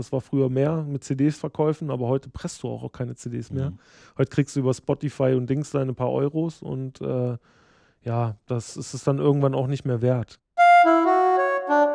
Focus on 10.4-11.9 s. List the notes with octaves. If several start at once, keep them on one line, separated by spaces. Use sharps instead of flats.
F5
E4
F#4
C#5
D4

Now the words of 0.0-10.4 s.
Das war früher mehr mit CDs verkäufen, aber heute presst du auch, auch keine CDs mehr. Mhm. Heute kriegst du über Spotify und Dings deine paar Euros und äh, ja, das ist es dann irgendwann auch nicht mehr wert.